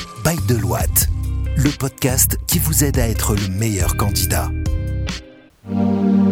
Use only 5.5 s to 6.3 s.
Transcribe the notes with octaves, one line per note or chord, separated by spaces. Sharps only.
G2 G3 A#3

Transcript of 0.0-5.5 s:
by Deloitte, le podcast qui vous aide à être le meilleur candidat.